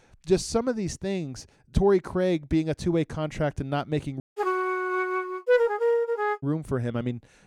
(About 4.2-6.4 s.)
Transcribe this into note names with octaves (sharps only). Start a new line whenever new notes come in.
G#4
F#4
B4
A#4
G#4
A#4
A#4
G#4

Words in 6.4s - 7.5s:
room for him. I mean,